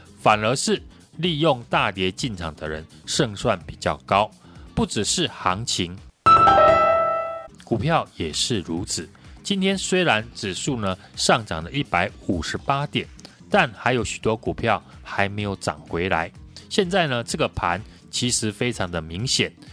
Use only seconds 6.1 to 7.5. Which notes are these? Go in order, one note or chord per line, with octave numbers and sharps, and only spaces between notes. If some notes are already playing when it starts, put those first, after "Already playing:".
E6
E6
G5
D#5
E5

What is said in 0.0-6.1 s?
反而是利用大跌进场的人胜算比较高。不只是行情，